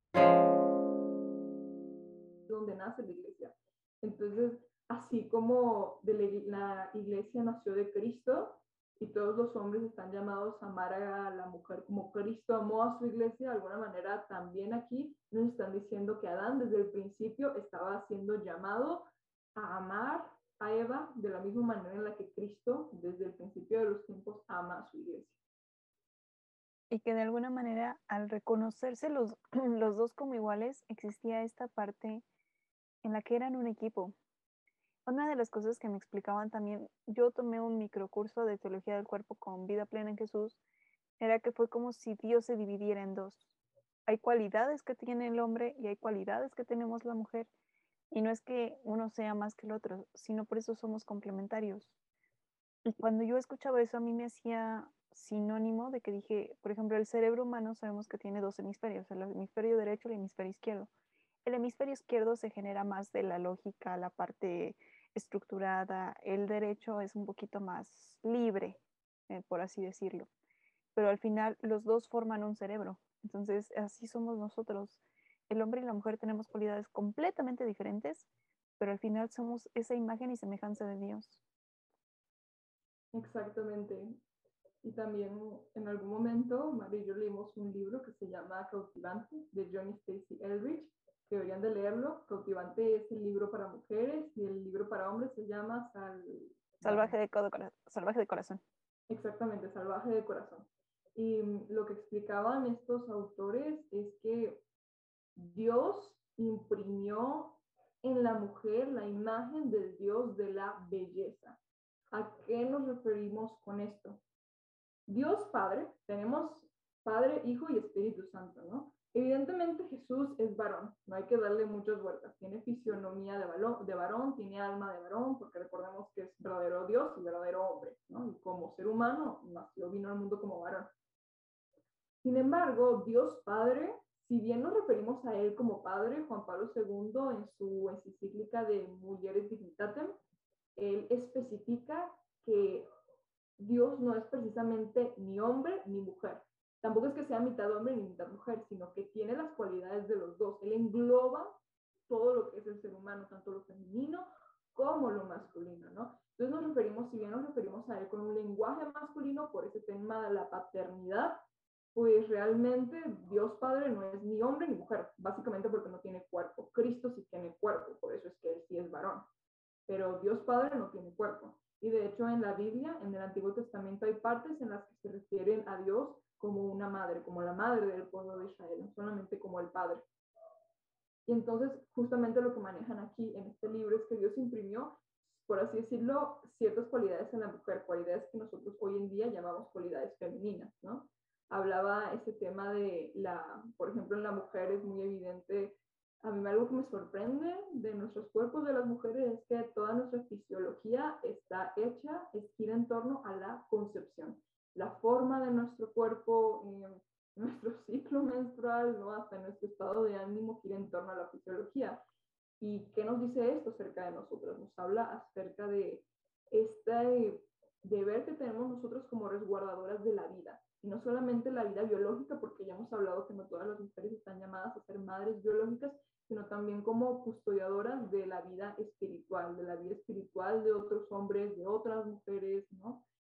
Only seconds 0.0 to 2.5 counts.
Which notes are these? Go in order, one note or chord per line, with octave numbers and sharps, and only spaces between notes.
F3 G#3 C#4 F4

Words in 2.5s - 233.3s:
donde nace la iglesia. Entonces, así como de la iglesia nació de Cristo, y todos los hombres están llamados a amar a la mujer como Cristo amó a su iglesia, de alguna manera también aquí nos están diciendo que Adán desde el principio estaba siendo llamado a amar a Eva de la misma manera en la que Cristo desde el principio de los tiempos ama a su iglesia. Y que de alguna manera al reconocerse los, los dos como iguales existía esta parte en la que eran un equipo, una de las cosas que me explicaban también, yo tomé un microcurso de teología del cuerpo con vida plena en Jesús, era que fue como si Dios se dividiera en dos. Hay cualidades que tiene el hombre y hay cualidades que tenemos la mujer. Y no es que uno sea más que el otro, sino por eso somos complementarios. Y cuando yo escuchaba eso, a mí me hacía sinónimo de que dije, por ejemplo, el cerebro humano sabemos que tiene dos hemisferios, el hemisferio derecho y el hemisferio izquierdo. El hemisferio izquierdo se genera más de la lógica, la parte estructurada, el derecho es un poquito más libre, eh, por así decirlo. Pero al final los dos forman un cerebro. Entonces, así somos nosotros. El hombre y la mujer tenemos cualidades completamente diferentes, pero al final somos esa imagen y semejanza de Dios. Exactamente. Y también en algún momento, María y yo leímos un libro que se llama Cautivante de Johnny Stacy Eldridge deberían de leerlo. Cautivante es el libro para mujeres y el libro para hombres se llama Salvaje, de Salvaje de Corazón. Exactamente, Salvaje de Corazón. Y lo que explicaban estos autores es que Dios imprimió en la mujer la imagen del Dios de la belleza. ¿A qué nos referimos con esto? Dios Padre, tenemos Padre, Hijo y Espíritu Santo, ¿no? Evidentemente Jesús es varón, no hay que darle muchas vueltas. Tiene fisionomía de, de varón, tiene alma de varón, porque recordemos que es verdadero Dios y verdadero hombre, ¿no? Y como ser humano nació, vino al mundo como varón. Sin embargo, Dios Padre, si bien nos referimos a Él como Padre, Juan Pablo II en su encíclica de Mujeres Dignitatem, Él especifica que Dios no es precisamente ni hombre ni mujer, tampoco es que sea mitad hombre ni mitad mujer, sino que tiene las cualidades de los dos. Él engloba todo lo que es el ser humano, tanto lo femenino como lo masculino, ¿no? Entonces nos referimos, si bien nos referimos a él con un lenguaje masculino por ese tema de la paternidad, pues realmente Dios Padre no es ni hombre ni mujer, básicamente porque no tiene cuerpo. Cristo sí tiene cuerpo, por eso es que él sí es varón, pero Dios Padre no tiene cuerpo. Y de hecho en la Biblia, en el Antiguo Testamento, hay partes en las que se refieren a Dios como una madre, como la madre del pueblo de Israel, no solamente como el padre. Y entonces, justamente lo que manejan aquí en este libro es que Dios imprimió, por así decirlo, ciertas cualidades en la mujer, cualidades que nosotros hoy en día llamamos cualidades femeninas, ¿no? Hablaba ese tema de la, por ejemplo, en la mujer es muy evidente, a mí algo que me sorprende de nuestros cuerpos de las mujeres es que toda nuestra fisiología está hecha, gira en torno a la concepción la forma de nuestro cuerpo, eh, nuestro ciclo menstrual, ¿no? hasta nuestro estado de ánimo gira en torno a la fisiología. ¿Y qué nos dice esto acerca de nosotros? Nos habla acerca de este deber que tenemos nosotros como resguardadoras de la vida. Y no solamente la vida biológica, porque ya hemos hablado que no todas las mujeres están llamadas a ser madres biológicas, sino también como custodiadoras de la vida espiritual, de la vida espiritual de otros hombres, de otras mujeres, ¿no?